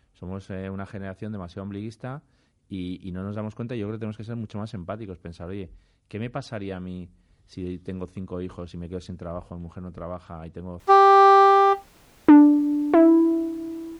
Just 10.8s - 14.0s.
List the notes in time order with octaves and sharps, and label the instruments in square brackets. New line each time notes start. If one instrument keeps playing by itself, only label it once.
[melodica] G4
[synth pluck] D4
E4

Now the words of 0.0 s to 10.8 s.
somos eh, una generación demasiado ombliguista y, y, no nos damos cuenta. Yo creo que tenemos que ser mucho más empáticos, pensar, oye, ¿qué me pasaría a mí si tengo cinco hijos y me quedo sin trabajo, mi mujer no trabaja y tengo